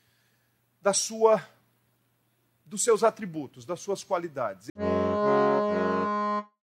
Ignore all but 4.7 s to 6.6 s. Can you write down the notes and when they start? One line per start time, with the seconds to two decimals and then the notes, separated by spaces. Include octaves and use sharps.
4.78 F#2 G#3
5.22 C#3 F#3
5.68 F#2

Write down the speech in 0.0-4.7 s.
da sua dos seus atributos, das suas qualidades.